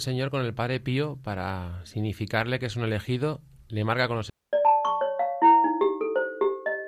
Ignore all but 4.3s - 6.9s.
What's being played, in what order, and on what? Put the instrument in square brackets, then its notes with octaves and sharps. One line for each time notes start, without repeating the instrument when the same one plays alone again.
[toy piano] D5
A5
C#6
C#5
F5
E4
D#4
G4
A4
C5
G4
D#5